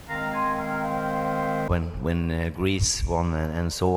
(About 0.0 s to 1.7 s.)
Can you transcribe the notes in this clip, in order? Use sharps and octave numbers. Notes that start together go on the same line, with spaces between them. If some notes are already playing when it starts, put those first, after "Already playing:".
D#3 G#3 C4 F5 A#5
G#5 C6
F5 A#5
C5 F5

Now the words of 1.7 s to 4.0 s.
when when uh, Greece won and, and so